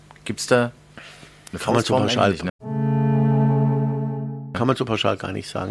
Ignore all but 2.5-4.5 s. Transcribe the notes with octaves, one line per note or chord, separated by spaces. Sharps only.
C#3 A3